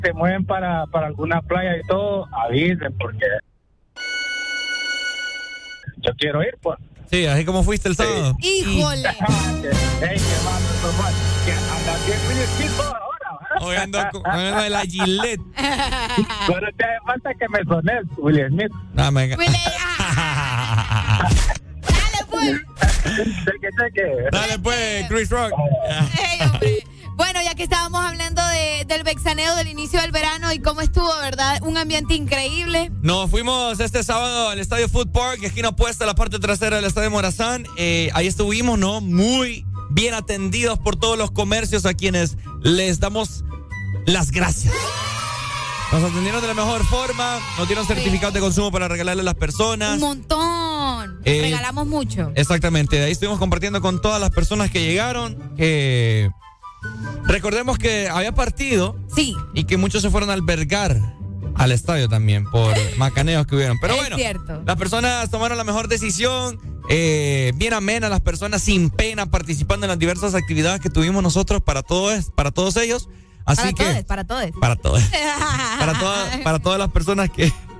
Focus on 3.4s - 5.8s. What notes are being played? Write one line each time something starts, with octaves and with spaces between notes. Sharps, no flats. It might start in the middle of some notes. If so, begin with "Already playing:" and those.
F#6 C#7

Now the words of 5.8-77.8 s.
yo quiero ir, pues. Sí, así como fuiste el sábado. Híjole. Ey, qué andas bien ahora. Hoy ando con de la Gillette. Pero te hace falta que me sones, Will Smith. No, me- Dale, pues. Cheque, cheque. Dale pues, Chris Rock. Ey, hombre. Bueno, ya que estábamos hablando de, del vexaneo del inicio del verano y cómo estuvo, ¿verdad? Un ambiente increíble. Nos fuimos este sábado al Estadio Food Park, esquina opuesta a la parte trasera del Estadio Morazán. Eh, ahí estuvimos, ¿no? Muy bien atendidos por todos los comercios a quienes les damos las gracias. Nos atendieron de la mejor forma, nos dieron certificados de consumo para regalarle a las personas. Un montón. Eh, Regalamos mucho. Exactamente, de ahí estuvimos compartiendo con todas las personas que llegaron. que recordemos que había partido. Sí. Y que muchos se fueron a albergar al estadio también por macaneos que hubieron. Pero Es bueno, cierto. las personas tomaron la mejor decisión. eh, bien amena, las personas sin pena participando en las diversas actividades que tuvimos nosotros para todos, para todos ellos. Así para que para todos. para todos, para todas, para todas las personas que,